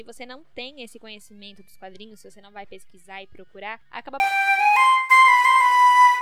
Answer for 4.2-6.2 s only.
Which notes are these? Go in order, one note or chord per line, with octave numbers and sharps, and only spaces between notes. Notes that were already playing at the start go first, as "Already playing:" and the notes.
Already playing: G5
G#5
C6
C6
B5
C6
B5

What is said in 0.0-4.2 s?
você não tem esse conhecimento dos quadrinhos, se você não vai pesquisar e procurar, acaba